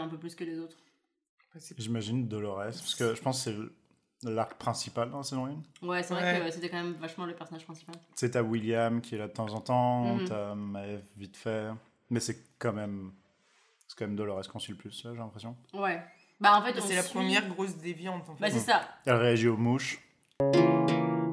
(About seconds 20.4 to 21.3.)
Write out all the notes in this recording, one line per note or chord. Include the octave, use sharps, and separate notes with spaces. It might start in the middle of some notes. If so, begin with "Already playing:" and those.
Already playing: C#3
E3 A#3 F4
E3 A#3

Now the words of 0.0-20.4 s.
un peu plus que les autres? C'est- J'imagine Dolores, parce que je pense que c'est l'arc principal dans la saison 1. Ouais, c'est vrai Ouais. que c'était quand même vachement le personnage principal. Sais, t'as William qui est là de temps en temps, Mhm. t'as Maeve vite fait, mais c'est quand même. C'est quand même Dolores qu'on suit le plus, là, j'ai l'impression. Ouais. Bah en fait, C'est la suit- première grosse déviante en fait. Bah c'est ça. Elle réagit aux mouches.